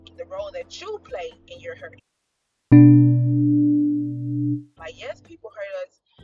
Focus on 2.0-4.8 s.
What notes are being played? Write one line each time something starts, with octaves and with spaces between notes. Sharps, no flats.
B2 D4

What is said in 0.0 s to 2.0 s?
the role that you play in your hurt.